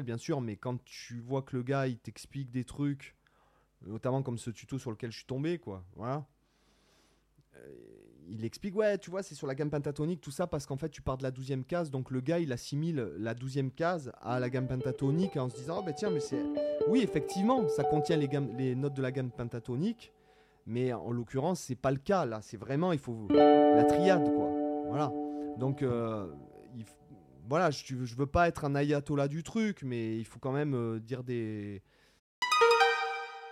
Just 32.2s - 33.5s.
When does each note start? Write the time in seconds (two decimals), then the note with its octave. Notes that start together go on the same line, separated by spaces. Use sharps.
32.42 B5
32.52 D#6
32.61 A#4
32.71 D#6
32.80 G5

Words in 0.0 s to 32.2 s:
bien sûr, mais quand tu vois que le gars il t'explique des trucs, notamment comme ce tuto sur lequel je suis tombé, quoi, voilà il explique, ouais, tu vois, c'est sur la gamme pentatonique, tout ça, parce qu'en fait, tu pars de la douzième case, donc le gars, il assimile la douzième case à la gamme pentatonique en se disant, oh, bah tiens, mais c'est. Oui, effectivement, ça contient les, les notes de la gamme pentatonique, mais en l'occurrence, c'est pas le cas, là. C'est vraiment, il faut. La triade, quoi. Voilà. Donc, euh, voilà, je, je veux pas être un ayatollah du truc, mais il faut quand même euh, dire des.